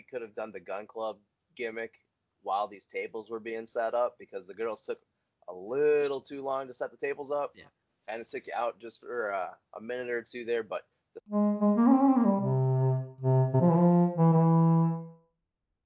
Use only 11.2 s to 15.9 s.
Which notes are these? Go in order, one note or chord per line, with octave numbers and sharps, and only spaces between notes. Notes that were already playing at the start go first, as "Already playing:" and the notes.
G#3
G#3
A#3
C#4
C4
C#4
C4
A#3
G3
C3
C3
C3
F3
E3
F3
E3
E3